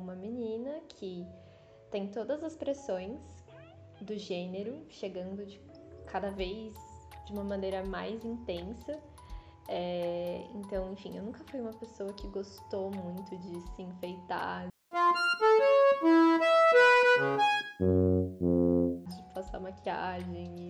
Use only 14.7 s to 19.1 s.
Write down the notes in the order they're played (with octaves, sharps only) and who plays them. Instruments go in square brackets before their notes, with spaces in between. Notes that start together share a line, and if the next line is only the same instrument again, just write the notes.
[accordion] F4
F6
A4
C#5
E4
E5
B4
B4
C#3
G#5
[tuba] F#2
F2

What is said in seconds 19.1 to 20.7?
de passar maquiagem